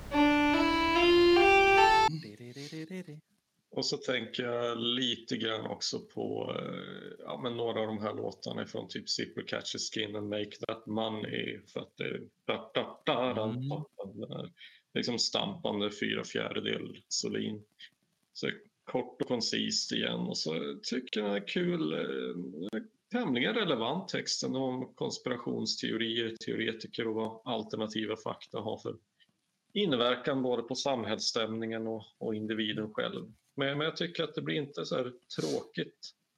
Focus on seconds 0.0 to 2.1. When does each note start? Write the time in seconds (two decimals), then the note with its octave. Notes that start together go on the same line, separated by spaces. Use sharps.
0.12 D4
0.53 E4
0.95 F4
1.36 G4
1.78 A4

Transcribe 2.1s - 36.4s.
Och så tänker jag lite grann också på ja, men några av de här mm. låtarna från typ Zipper Catch Skin and Make That Money. För att det, är... mm. liksom stampande fyra fjärdedel solin. Så kort och koncist igen och så tycker jag det är kul eh, tämligen relevant texten om konspirationsteorier, teoretiker och vad alternativa fakta har för inverkan både på samhällsstämningen och, och individen själv. Men, men jag tycker att det blir inte så här tråkigt